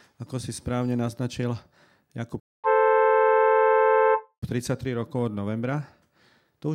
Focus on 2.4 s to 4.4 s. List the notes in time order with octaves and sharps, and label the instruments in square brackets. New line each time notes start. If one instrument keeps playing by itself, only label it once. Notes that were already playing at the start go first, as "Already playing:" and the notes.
[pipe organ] A4 C5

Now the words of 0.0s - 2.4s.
ako si správne naznačil, Jakub